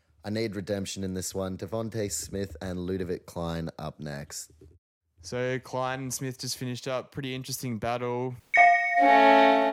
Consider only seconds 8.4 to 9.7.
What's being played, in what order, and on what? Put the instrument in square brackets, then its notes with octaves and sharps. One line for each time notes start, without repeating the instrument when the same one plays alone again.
[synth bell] F5 A#6 C#7
[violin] A3 C#4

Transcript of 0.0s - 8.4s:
I need redemption in this one. Devonte Smith and Ludovic Klein up next. So Klein and Smith just finished up. Pretty interesting battle.